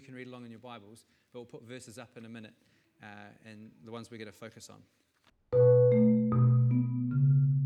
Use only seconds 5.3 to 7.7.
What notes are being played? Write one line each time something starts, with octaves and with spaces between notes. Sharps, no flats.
B2 B4
A3
B2
B3
C#3